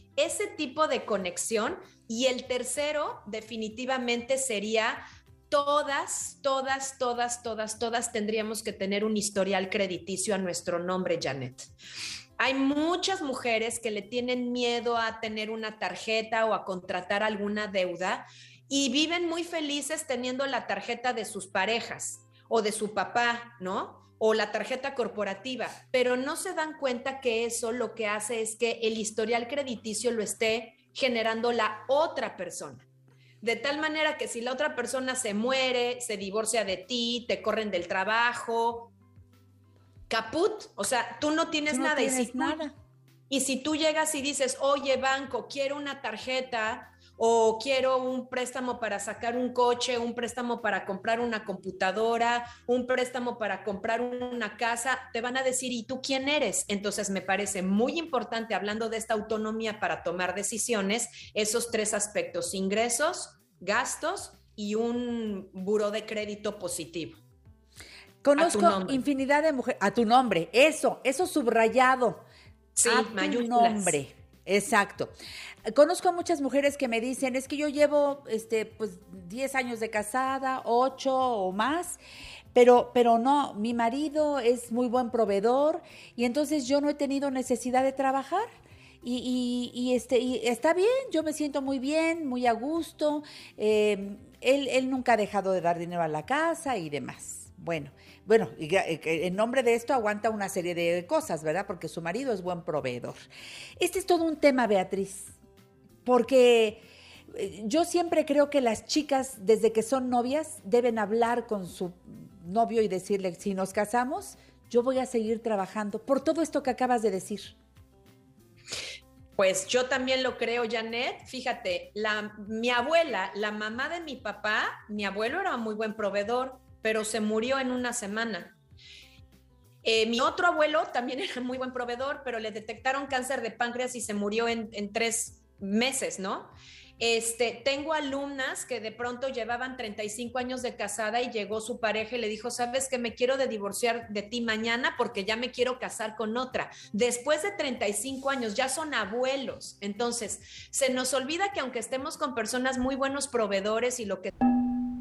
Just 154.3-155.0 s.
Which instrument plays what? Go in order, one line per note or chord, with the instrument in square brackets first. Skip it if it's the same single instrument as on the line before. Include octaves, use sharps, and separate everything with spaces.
[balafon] B3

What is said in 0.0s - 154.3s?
ese tipo de conexión. Y el tercero definitivamente sería todas, todas, todas, todas, todas tendríamos que tener un historial crediticio a nuestro nombre, Janet. Hay muchas mujeres que le tienen miedo a tener una tarjeta o a contratar alguna deuda y viven muy felices teniendo la tarjeta de sus parejas o de su papá, ¿no? O la tarjeta corporativa, pero no se dan cuenta que eso lo que hace es que el historial crediticio lo esté generando la otra persona. De tal manera que si la otra persona se muere, se divorcia de ti, te corren del trabajo caput, o sea, tú no tienes nada. y si nada. y si tú llegas y dices, oye, banco, quiero una tarjeta o quiero un préstamo para sacar un coche, un préstamo para comprar una computadora, un préstamo para comprar una casa, te van a decir, ¿y tú quién eres? Entonces me parece muy importante, hablando de esta autonomía para tomar decisiones, esos tres aspectos, ingresos, gastos y un buro de crédito positivo. Conozco infinidad de mujeres. A tu nombre, eso, eso subrayado. Sí, a tu nombre. Exacto. Conozco a muchas mujeres que me dicen, es que yo llevo este, pues 10 años de casada, 8 o más, pero, pero no, mi marido es muy buen proveedor y entonces yo no he tenido necesidad de trabajar. Y, y, este, y está bien, yo me siento muy bien, muy a gusto. Eh, él, él nunca ha dejado de dar dinero a la casa y demás. Bueno, bueno, eh, en nombre de esto aguanta una serie de cosas, ¿verdad? Porque su marido es buen proveedor. Este es todo un tema, Beatriz, porque eh, yo siempre creo que las chicas, desde que son novias, deben hablar con su novio y decirle, si nos casamos, yo voy a seguir trabajando por todo esto que acabas de decir. Pues yo también lo creo, Janet. Fíjate, la, mi abuela, la mamá de mi papá, mi abuelo era muy buen proveedor pero se murió en una semana. Eh, mi otro abuelo también era muy buen proveedor, pero le detectaron cáncer de páncreas y se murió en, en tres meses, ¿no? Este, tengo alumnas que de pronto llevaban 35 años de casada y llegó su pareja y le dijo, sabes que me quiero de divorciar de ti mañana porque ya me quiero casar con otra. Después de 35 años ya son abuelos. Entonces, se nos olvida que aunque estemos con personas muy buenos proveedores y lo que